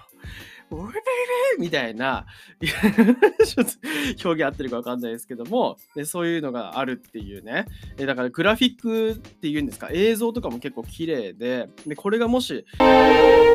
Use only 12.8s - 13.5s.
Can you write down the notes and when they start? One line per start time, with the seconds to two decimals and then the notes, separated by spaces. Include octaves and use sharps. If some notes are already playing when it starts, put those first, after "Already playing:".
Already playing: C4 D#4 A4
13.02 A#4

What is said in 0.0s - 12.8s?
ンウェベベみたいな表現合ってるか分かんないですけどもでそういうのがあるっていうね。えだからグラフィックっていうんですか？映像とかも結構綺麗ででこれがもし